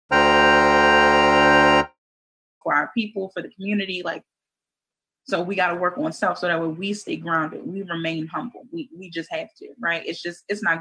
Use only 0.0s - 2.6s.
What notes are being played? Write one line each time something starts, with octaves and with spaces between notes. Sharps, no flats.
D2 D3 C5 G5 A#5 F6